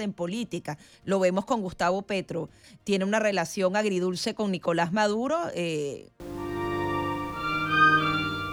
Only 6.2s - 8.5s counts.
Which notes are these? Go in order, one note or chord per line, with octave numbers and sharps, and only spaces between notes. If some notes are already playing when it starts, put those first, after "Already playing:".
Already playing: G2 D3 F3
A#5 D6
G2 D#3 D6 F6
D#6 G6
D6 F6